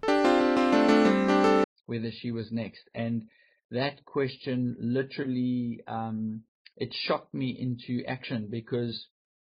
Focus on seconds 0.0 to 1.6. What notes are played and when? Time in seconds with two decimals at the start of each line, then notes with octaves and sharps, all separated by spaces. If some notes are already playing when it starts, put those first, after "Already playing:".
0.03 A4
0.08 D4 G4
0.24 C4 F4
0.40 C4 F4
0.57 C4 F4
0.72 A3 D4
0.88 A3 D4
1.05 G3 C4
1.28 D4 G4
1.44 A4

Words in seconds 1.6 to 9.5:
whether she was next and that question literally um, it shocked me into action because